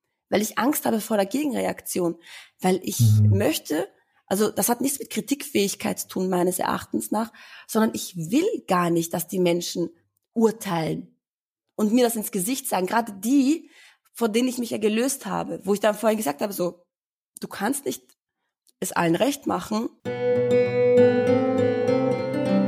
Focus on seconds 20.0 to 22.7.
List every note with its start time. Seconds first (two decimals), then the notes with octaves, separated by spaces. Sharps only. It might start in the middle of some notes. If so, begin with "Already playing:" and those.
20.05 B2 B3
20.35 B2
20.51 B3
20.66 B2
20.97 A2 B3
21.27 A2 C4
21.57 A2 B3
21.88 C3 C4
22.11 C4
22.18 C3
22.33 D4
22.45 G3 C4